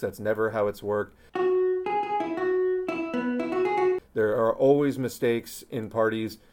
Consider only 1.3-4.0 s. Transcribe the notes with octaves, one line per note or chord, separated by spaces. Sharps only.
F#4
G#4
G#4
E4
F#4
E4
B3
E4
F#4
G#4
F#4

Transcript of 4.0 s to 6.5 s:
There are always mistakes in parties.